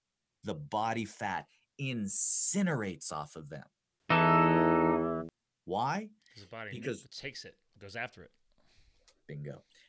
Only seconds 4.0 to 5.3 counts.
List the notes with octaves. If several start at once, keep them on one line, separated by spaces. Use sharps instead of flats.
E2 E3 D#4 A4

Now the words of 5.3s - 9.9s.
Why? His body because it takes it, goes after it. Bingo.